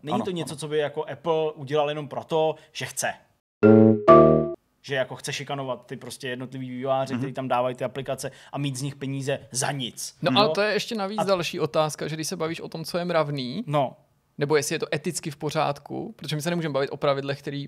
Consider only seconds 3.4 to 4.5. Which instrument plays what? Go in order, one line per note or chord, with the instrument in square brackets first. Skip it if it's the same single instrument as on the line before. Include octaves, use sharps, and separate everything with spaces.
[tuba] A2 [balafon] G#4
[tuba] D#2 [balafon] F4 E5 D6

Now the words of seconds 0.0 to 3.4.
Není Ano, to něco, ano. co by jako Apple udělal jenom proto, že chce.